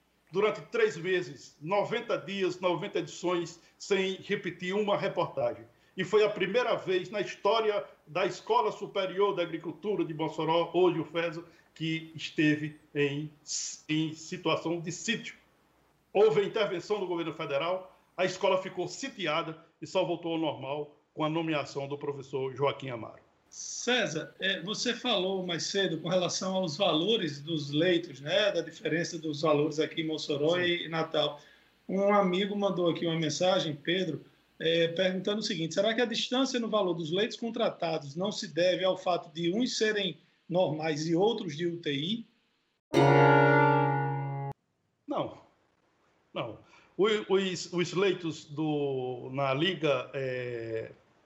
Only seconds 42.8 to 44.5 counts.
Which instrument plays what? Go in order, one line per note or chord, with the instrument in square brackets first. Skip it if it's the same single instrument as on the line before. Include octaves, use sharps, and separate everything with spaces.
[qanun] C#3 F4 F#5 [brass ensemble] D4 A#4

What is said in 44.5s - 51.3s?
Não, não. Os, os leitos do, na liga, é,